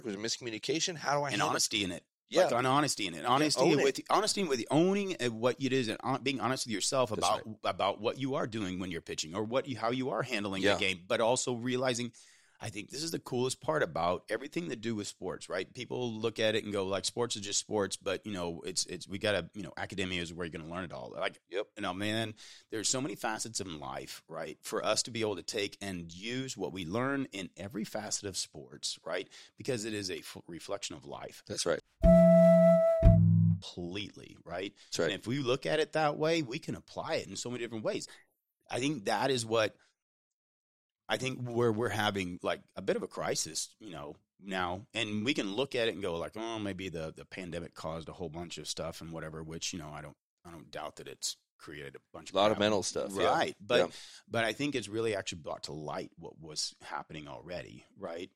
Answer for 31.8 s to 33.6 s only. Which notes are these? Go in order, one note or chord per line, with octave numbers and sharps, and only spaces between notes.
F3 E5
G#2 E3